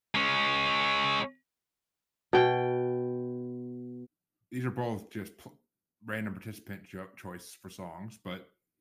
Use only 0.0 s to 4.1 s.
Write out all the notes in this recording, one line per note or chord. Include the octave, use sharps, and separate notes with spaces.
G#3 C#4
B2 G5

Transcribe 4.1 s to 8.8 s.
these are both just pl- random participant jo- choice for songs, but